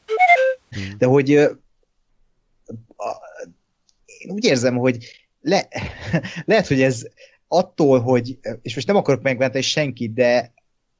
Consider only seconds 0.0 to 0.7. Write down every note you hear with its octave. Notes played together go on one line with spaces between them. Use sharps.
A4
F#5
F5
C5